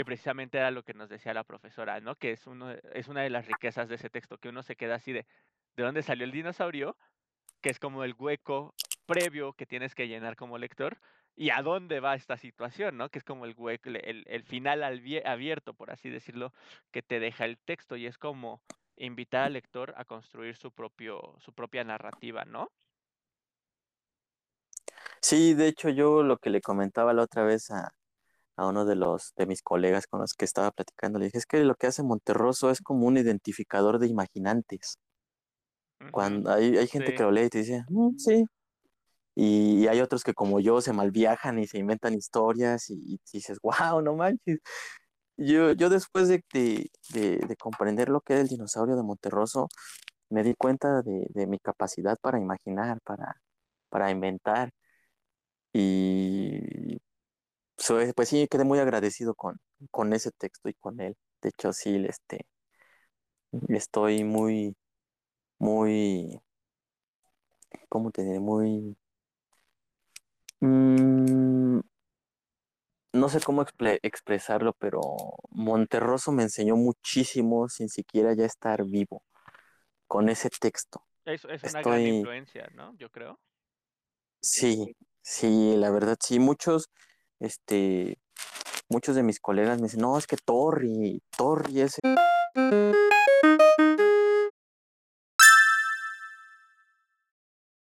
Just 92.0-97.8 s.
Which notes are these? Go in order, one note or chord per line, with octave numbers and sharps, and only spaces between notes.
C4
F5
C4
G#3
G#4
G#5
C#5
D#4
D#5
D#4
G#4
E6 G6 A6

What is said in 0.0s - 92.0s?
precisamente era lo que nos decía la profesora, ¿no? Que es, uno, es una de las riquezas de ese texto, que uno se queda así de, ¿de dónde salió el dinosaurio? Que es como el hueco previo que tienes que llenar como lector y a dónde va esta situación, ¿no? Que es como el hueco, el, el final abierto, por así decirlo, que te deja el texto y es como invitar al lector a construir su propio, su propia narrativa, ¿no? Sí, de hecho yo lo que le comentaba la otra vez a, a uno de los de mis colegas con los que estaba platicando, le dije, es que lo que hace Monterroso es como un identificador de imaginantes. Cuando hay, hay gente que lo lee y te dice, mm, sí. Y, hay otros que como yo se malviajan y se inventan historias y, dices, wow, no manches. Yo, yo después de, de, comprender lo que era el dinosaurio de Monterroso, me di cuenta de, mi capacidad para imaginar, para, para inventar. Y pues sí, quedé muy agradecido con, con ese texto y con él. De hecho, sí, este, estoy muy, muy, ¿cómo te diré? Muy... Mm, no sé cómo expresarlo, pero Monterroso me enseñó muchísimo sin siquiera ya estar vivo con ese texto. Es, es una gran influencia, ¿no? Yo creo. Sí, sí, la verdad, sí, muchos, este, muchos de mis colegas me dicen, no, es que Torri, Torri es